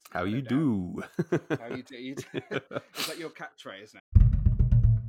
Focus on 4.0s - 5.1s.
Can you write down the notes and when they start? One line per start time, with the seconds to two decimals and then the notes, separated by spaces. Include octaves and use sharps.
4.15 A#2
4.20 B2
4.33 C#3
4.46 B2
4.59 B2
4.71 A#2
4.83 A2